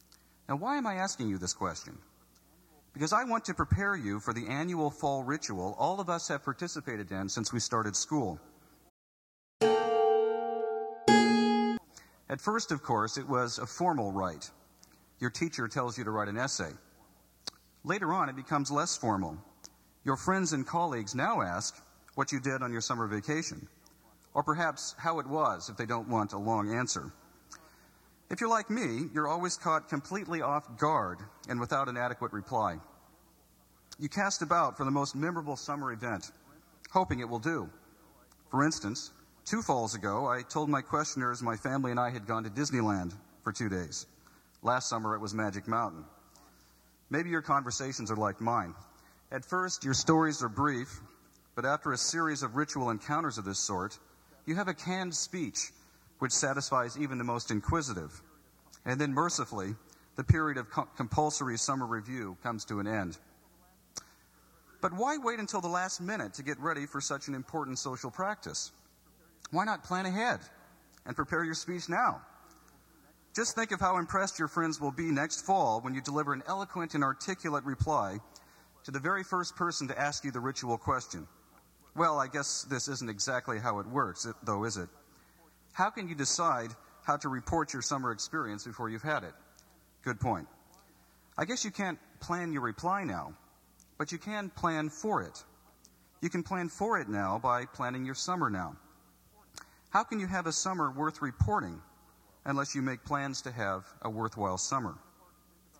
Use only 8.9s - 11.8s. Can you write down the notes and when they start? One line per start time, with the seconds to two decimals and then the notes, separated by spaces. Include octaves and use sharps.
9.61 A#3 A4 F5 G5
11.08 A#3 G#4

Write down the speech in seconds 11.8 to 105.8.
At first, of course, it was a formal rite. Your teacher tells you to write an essay. Later on, it becomes less formal. Your friends and colleagues now ask what you did on your summer vacation, or perhaps how it was if they don't want a long answer. If you're like me, you're always caught completely off guard and without an adequate reply. You cast about for the most memorable summer event, hoping it will do. For instance, two falls ago, I told my questioners my family and I had gone to Disneyland for two days. Last summer, it was Magic Mountain. Maybe your conversations are like mine. At first, your stories are brief, but after a series of ritual encounters of this sort, you have a canned speech which satisfies even the most inquisitive. And then, mercifully, the period of co- compulsory summer review comes to an end. But why wait until the last minute to get ready for such an important social practice? Why not plan ahead and prepare your speech now? Just think of how impressed your friends will be next fall when you deliver an eloquent and articulate reply to the very first person to ask you the ritual question. Well, I guess this isn't exactly how it works, though, is it? How can you decide how to report your summer experience before you've had it? Good point. I guess you can't plan your reply now, but you can plan for it. You can plan for it now by planning your summer now. How can you have a summer worth reporting unless you make plans to have a worthwhile summer?